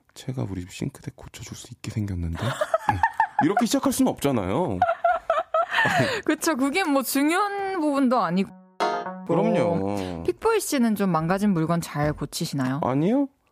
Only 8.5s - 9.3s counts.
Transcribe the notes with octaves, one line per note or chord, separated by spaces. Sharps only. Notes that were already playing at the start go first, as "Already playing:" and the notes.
Already playing: F#3
D#3 F#3 A#3 F4 G#4
F3
F#3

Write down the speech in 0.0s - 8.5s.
제가 우리 싱크대 고쳐줄 수 있게 생겼는데 응. 이렇게 시작할 수는 없잖아요. 그쵸. 그게 뭐 중요한 부분도 아니고.